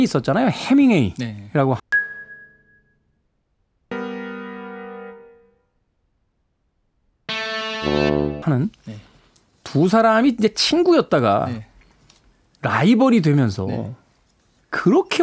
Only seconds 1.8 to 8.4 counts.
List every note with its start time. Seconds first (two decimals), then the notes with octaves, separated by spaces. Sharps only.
1.92 G#6
3.91 G3 B3 A#4
7.29 A3
7.83 D2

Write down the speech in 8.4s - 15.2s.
하는 네. 두 사람이 이제 친구였다가 네. 라이벌이 되면서 네. 그렇게